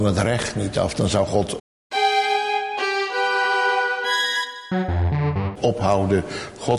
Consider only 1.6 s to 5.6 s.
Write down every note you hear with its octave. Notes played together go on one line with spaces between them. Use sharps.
G#4 G5
G#5
G4
G4 B4 G5
B5 G#6 A#6
F#3
F2
D3
G2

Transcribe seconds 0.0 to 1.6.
het recht niet af. Dan zou God